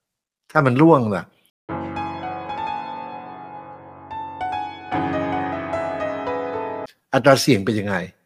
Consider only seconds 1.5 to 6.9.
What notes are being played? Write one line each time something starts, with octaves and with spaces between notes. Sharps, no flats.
F#1 F#2 E3
G#5
F#5
G#5
A5
G#5
A5
F#5
G#5
G#1 F#2 C#3 E3 F#5
D#5
F#5
E5
E5
D#5
B4
A4